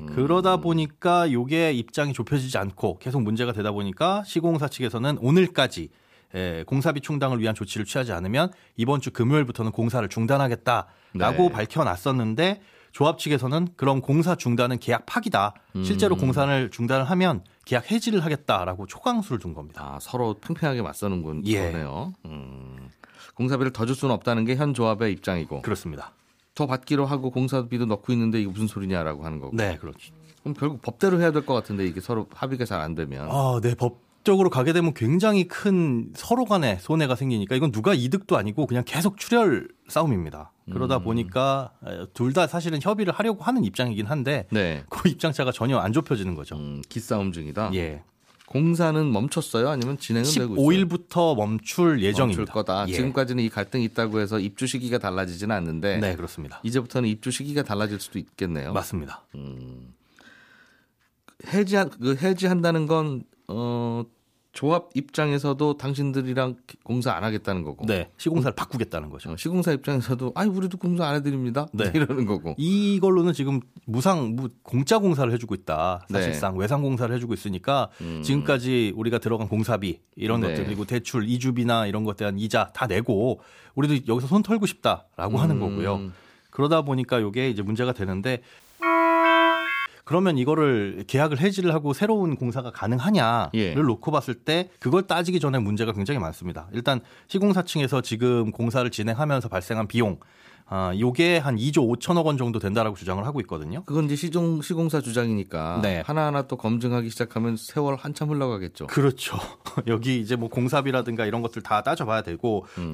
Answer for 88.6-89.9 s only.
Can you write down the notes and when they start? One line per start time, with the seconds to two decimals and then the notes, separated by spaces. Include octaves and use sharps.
88.82 E4 C#6 F6 A#6 C#7
89.24 G6 C#7 E7 G7
89.66 G#6 C7 E7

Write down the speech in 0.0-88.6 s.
그러다 보니까 요게 입장이 좁혀지지 않고 계속 문제가 되다 보니까 시공사 측에서는 오늘까지 예, 공사비 충당을 위한 조치를 취하지 않으면 이번 주 금요일부터는 공사를 중단하겠다라고 네. 밝혀놨었는데 조합 측에서는 그럼 공사 중단은 계약 파기다. 음. 실제로 공사를 중단을 하면 계약 해지를 하겠다라고 초강수를 둔 겁니다. 아, 서로 팽팽하게 맞서는 건 예. 거네요. 음. 공사비를 더 줄 수는 없다는 게 현 조합의 입장이고 그렇습니다. 더 받기로 하고 공사비도 넣고 있는데 이게 무슨 소리냐라고 하는 거고. 네, 그렇죠. 그럼 결국 법대로 해야 될 것 같은데 이게 서로 합의가 잘 안 되면. 아, 네, 법 적으로 가게 되면 굉장히 큰 서로 간에 손해가 생기니까 이건 누가 이득도 아니고 그냥 계속 출혈 싸움입니다. 그러다 음. 보니까 둘 다 사실은 협의를 하려고 하는 입장이긴 한데 네. 그 입장차가 전혀 안 좁혀지는 거죠. 음, 기싸움 중이다. 예. 공사는 멈췄어요? 아니면 진행은 되고 있어요? 15일부터 멈출 예정입니다. 멈출 거다. 예. 지금까지는 이 갈등이 있다고 해서 입주 시기가 달라지지는 않는데 네, 그렇습니다. 이제부터는 입주 시기가 달라질 수도 있겠네요. 맞습니다. 해지 그 해지한다는 건 어, 조합 입장에서도 당신들이랑 공사 안 하겠다는 거고. 네, 시공사를 바꾸겠다는 거죠. 어, 시공사 입장에서도 아이 우리도 공사 안 해드립니다. 네. 이러는 거고. 이걸로는 지금 무상 무, 공짜 공사를 해주고 있다. 네. 사실상 외상 공사를 해주고 있으니까 지금까지 우리가 들어간 공사비 이런 네. 것들 그리고 대출 이주비나 이런 것에 대한 이자 다 내고 우리도 여기서 손 털고 싶다라고 하는 음. 거고요. 그러다 보니까 이게 이제 문제가 되는데